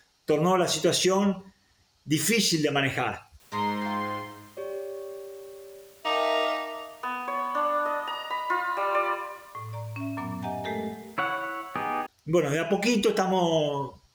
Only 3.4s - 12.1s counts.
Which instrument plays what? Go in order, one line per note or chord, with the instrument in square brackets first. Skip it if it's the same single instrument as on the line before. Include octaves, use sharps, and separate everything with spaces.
[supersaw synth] G#2 C6 [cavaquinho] A#4 D#5 A#5
[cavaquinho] F4 G5
[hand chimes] G4 C#5 D5
[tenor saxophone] D#4 [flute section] A#4 E5 [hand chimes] F5 G5 A5 [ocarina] D6
[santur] B3
C#5
D4
D#5
A#5
B5
F4
G3
D5
[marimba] A2
D5 A#5
C#4 E5
F#2 A#2 F#3 B3 D6
G4 D#5 E5 F#5 G#5 A#5
G#3 A3 G4 A4 A#4 G#5
[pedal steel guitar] E4 C#5 F#5
B3 D#4 G4 G#4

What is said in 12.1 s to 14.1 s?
Bueno, de a poquito estamos